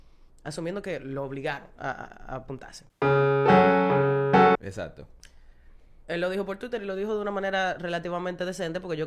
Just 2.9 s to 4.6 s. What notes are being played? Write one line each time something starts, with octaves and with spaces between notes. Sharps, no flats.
C#3
F#3 C#4 F#4 A4
C#3
F#3 C#4 F#4 A4